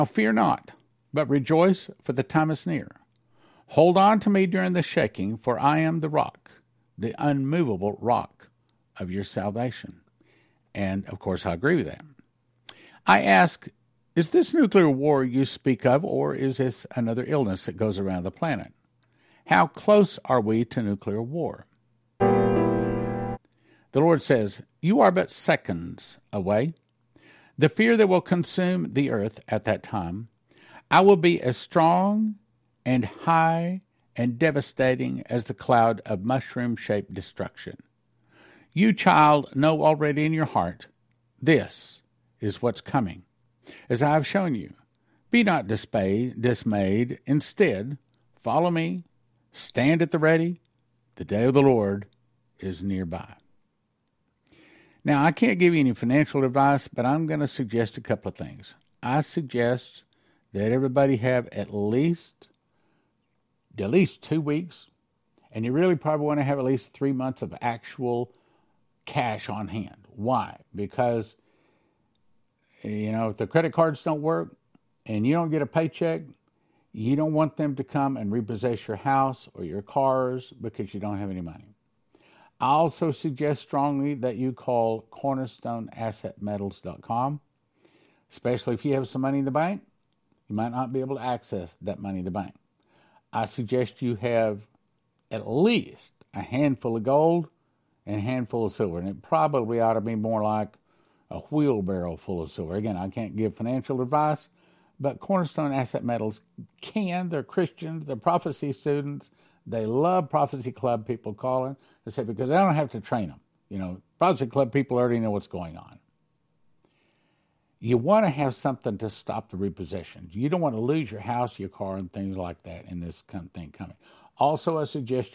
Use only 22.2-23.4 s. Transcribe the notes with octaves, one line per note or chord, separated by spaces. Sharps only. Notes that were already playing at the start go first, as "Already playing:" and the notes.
Already playing: A#2 G3 B3 G4
E4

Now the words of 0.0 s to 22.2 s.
fear not, but rejoice, for the time is near. Hold on to me during the shaking, for I am the rock, the unmovable rock of your salvation. And of course, I agree with that. I ask Is this nuclear war you speak of, or is this another illness that goes around the planet? How close are we to nuclear war?